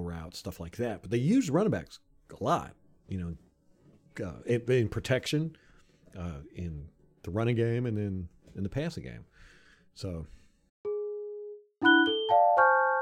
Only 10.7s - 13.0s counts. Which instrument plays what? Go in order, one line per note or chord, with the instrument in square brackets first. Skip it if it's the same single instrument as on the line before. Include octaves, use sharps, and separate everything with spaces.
[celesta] G#4
D4 E4 F#5 B5 F#6 G7
A4 G7
D5 F5 G5 A5
C5 G#5 A5 C#6 F6 G6